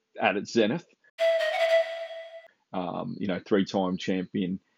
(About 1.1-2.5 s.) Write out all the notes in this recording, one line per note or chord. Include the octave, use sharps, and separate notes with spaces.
E5
D#5
F#5
E5
E5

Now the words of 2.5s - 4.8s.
Um, you know, three-time champion,